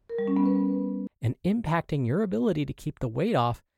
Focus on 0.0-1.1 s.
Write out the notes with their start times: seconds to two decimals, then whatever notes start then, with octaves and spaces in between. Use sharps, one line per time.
0.09 A#4
0.19 G3
0.28 C#4
0.37 B3
0.46 B4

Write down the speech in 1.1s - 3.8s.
and impacting your ability to keep the weight off